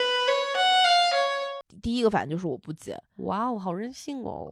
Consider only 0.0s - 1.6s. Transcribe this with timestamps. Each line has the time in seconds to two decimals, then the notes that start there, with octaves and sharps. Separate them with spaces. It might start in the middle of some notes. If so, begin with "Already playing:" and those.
Already playing: B4
0.28 C#5
0.56 F#5
0.84 F5
1.13 C#5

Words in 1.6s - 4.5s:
第一个反应就是我不接。哇，哦好任性哦！